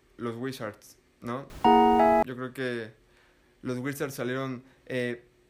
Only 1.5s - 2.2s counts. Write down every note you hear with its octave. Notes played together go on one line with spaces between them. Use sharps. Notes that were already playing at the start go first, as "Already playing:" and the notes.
A#3 E4 G#4 F#5 A#5
E5 G#5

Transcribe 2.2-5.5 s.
Yo creo que los Wizards salieron eh,